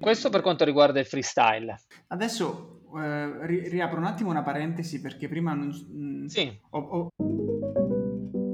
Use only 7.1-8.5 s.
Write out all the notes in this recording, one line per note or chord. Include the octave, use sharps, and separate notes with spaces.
G#1 G2 D#3 G3 B3 D#4
E4
G#4
A#4
C#5
C#2 B2 G3 B3 C#5
B4
G3 B3